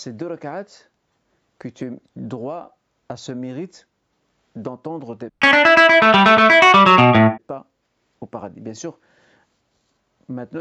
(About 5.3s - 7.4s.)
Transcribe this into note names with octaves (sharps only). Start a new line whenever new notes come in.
C#4
D4
E4
E4
E4
A3
G3
A3
A3
E4
F#4
G3
F#3
B2
A2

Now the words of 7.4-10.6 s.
pas au paradis. Bien sûr, maintenant